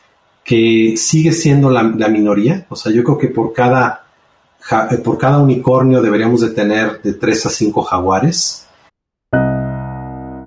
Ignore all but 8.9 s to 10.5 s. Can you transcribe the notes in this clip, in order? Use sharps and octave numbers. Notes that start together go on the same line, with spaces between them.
C2 D#5 F#6